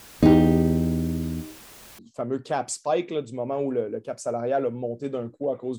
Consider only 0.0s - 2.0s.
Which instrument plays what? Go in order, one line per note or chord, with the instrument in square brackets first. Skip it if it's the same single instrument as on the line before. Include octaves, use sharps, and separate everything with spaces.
[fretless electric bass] E2 [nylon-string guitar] D#4 G4